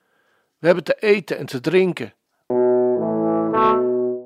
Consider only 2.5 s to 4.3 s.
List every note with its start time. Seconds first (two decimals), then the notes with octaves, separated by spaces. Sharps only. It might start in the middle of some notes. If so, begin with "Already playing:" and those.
Already playing: B2
2.95 A2 E3
3.52 B2 A3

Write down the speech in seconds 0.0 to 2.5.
We hebben te eten en te drinken.